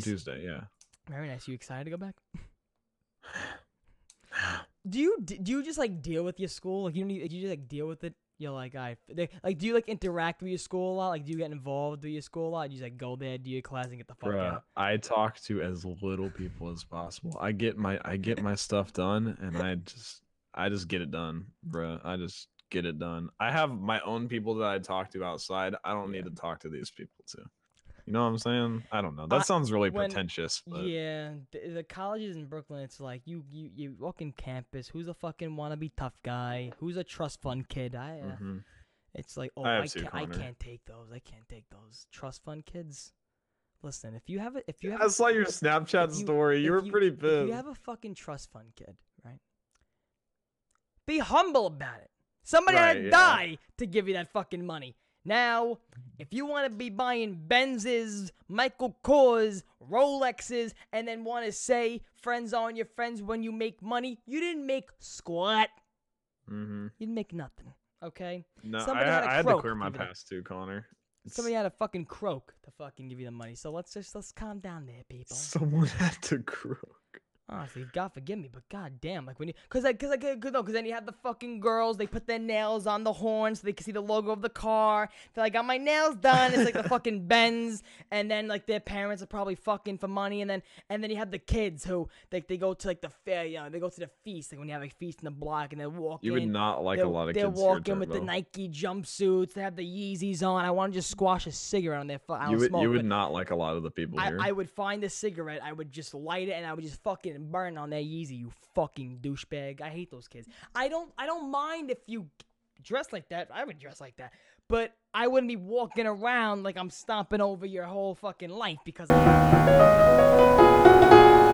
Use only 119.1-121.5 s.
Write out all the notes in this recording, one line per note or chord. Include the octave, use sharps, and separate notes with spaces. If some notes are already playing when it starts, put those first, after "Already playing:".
Already playing: D#2 B3
D#2
D#2
C#5
G#3 D#5
D#5
B3
C#5
B3
B4
A#2 G#4
A#2 F#4
F#4
A#2 G#4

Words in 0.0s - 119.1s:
Tuesday. Yeah. Very nice. You excited to go back? do you do you just like deal with your school? Like you don't need, you just like deal with it. You're like I they, like do you like interact with your school a lot? Like do you get involved with your school a lot? Do you just like go there, do your class, and get the fuck Bruh, out? I talk to as little people as possible. I get my I get my stuff done and I just I just get it done, bro. I just get it done. I have my own people that I talk to outside. I don't need to talk to these people too. You know what I'm saying? I don't know. That I- sounds really when- pretentious. But Yeah, the, the colleges in Brooklyn, it's like you you you walk in campus. Who's a fucking wannabe tough guy? Who's a trust fund kid? I. Uh, Mhm. It's like oh I I, can't I can't take those. I can't take those trust fund kids. Listen, if you have a if you have I a saw your Snapchat you- story. You were pretty If pissed. you have a fucking trust fund kid, right? Be humble about it. Somebody had to yeah. die to give you that fucking money. Now, if you want to be buying Benzes, Michael Kors, Rolexes, and then want to say friends aren't your friends when you make money, you didn't make squat. Mm-hmm. You didn't make nothing. Okay? No, I, Somebody had I had to clear my give you that. past too, Connor. It's- Somebody had a fucking croak to fucking give you the money. So let's just let's calm down there, people. Someone had to croak. Honestly, God forgive me, but god damn, like when you, cause I, cause I, cause no, cause then you have the fucking girls. They put their nails on the horn so they can see the logo of the car. They're like, "Got my nails done." It's like the fucking Benz, and then like their parents are probably fucking for money, and then and then you have the kids who like they go to like the fair, you know, they go to the feast, like when you have a feast in the block, and they're walking. You would not like a lot of they're kids. here, walking with the Nike jumpsuits. They have the Yeezys on. I want to just squash a cigarette on their. I don't You would, smoke, you would not like a lot of the people I, here. I would find a cigarette, I would just light it, and I would just fucking burn on that Yeezy. You fucking douchebag. I hate those kids. I don't. I don't mind if you dress like that. I would dress like that, but I wouldn't be walking around like I'm stomping over your whole fucking life because